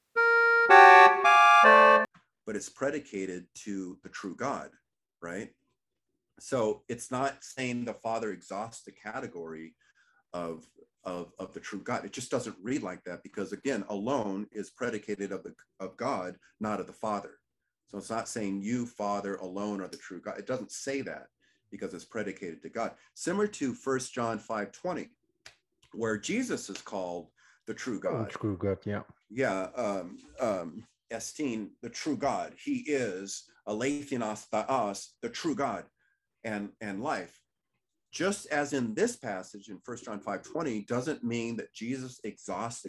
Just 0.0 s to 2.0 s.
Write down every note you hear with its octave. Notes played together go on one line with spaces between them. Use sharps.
A#4
F#4 G4 C#5 F#5 G5 A5
F5 G#5 D6
A3 C5 D5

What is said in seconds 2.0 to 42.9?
but it's predicated to the true God, right? So it's not saying the Father exhausts the category of of, of the true God. It just doesn't read like that because again, alone is predicated of the of God, not of the Father. So it's not saying you, Father, alone are the true God. It doesn't say that because it's predicated to God. Similar to 1 John 5 20, where Jesus is called the true God. Oh, true God, yeah. Yeah. Um, um, Estin, the true God. He is Alethinos Theos, the true God and, and life just as in this passage in 1 John 5:20 doesn't mean that Jesus exhausts the